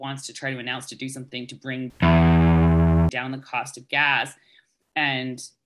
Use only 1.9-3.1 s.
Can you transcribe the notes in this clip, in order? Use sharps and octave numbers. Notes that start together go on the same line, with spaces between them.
E2